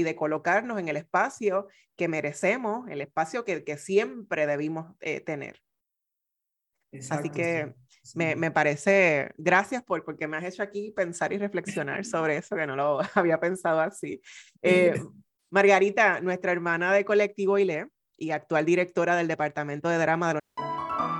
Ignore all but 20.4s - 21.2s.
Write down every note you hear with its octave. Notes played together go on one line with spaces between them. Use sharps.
D3 A3 E4 B5
C#6
E6
E3 B3 D4 D6